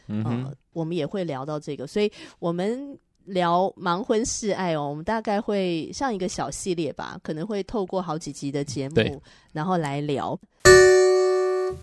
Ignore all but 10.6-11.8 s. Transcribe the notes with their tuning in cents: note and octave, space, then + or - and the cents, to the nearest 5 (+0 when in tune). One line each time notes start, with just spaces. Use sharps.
F#4 +5 D5 +0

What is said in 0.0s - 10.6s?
嗯，呃，我们也会聊到这个，所以我们聊盲婚试爱哦，我们大概会上一个小系列吧，可能会透过好几集的节目，然后来聊。